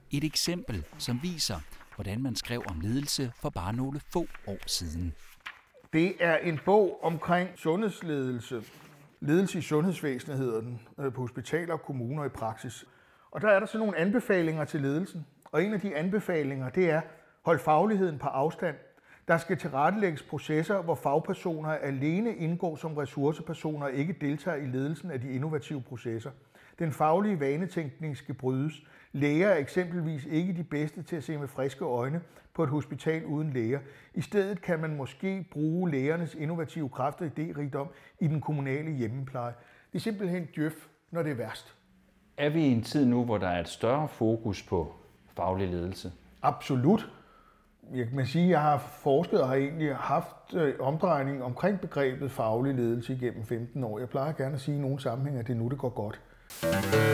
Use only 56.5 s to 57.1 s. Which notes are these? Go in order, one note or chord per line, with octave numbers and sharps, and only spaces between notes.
E2
G2
G2
A2 D3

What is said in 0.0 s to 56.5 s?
Et eksempel, som viser, hvordan man skrev om ledelse for bare nogle få år siden. Det er en bog omkring sundhedsledelse. Ledelse i sundhedsvæsenet hedder den, øh, på hospitaler, kommuner i praksis. Og der er der så nogle anbefalinger til ledelsen. Og en af de anbefalinger, det er, hold fagligheden på afstand. Der skal tilrettelægges processer, hvor fagpersoner alene indgår som ressourcepersoner og ikke deltager i ledelsen af de innovative processer. Den faglige vanetænkning skal brydes. Læger er eksempelvis ikke de bedste til at se med friske øjne på et hospital uden læger. I stedet kan man måske bruge lægernes innovative kræfter og idérigdom i den kommunale hjemmepleje. Det er simpelthen djøf, når det er værst. Er vi i en tid nu, hvor der er et større fokus på faglig ledelse? Absolut. Jeg kan sige, at jeg har forsket og har egentlig haft øh, omdrejning omkring begrebet faglig ledelse igennem 15 år. Jeg plejer gerne at sige i nogle sammenhænge, at det er nu, det går godt,